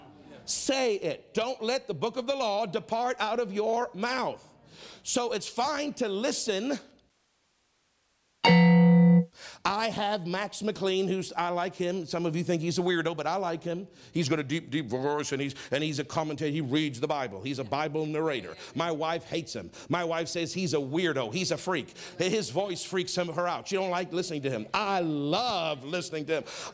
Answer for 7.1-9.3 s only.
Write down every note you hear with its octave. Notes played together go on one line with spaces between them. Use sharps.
F3 B4 C#5 F#5 A#5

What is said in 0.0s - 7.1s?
Say it. Don't let the book of the law depart out of your mouth. So it's fine to listen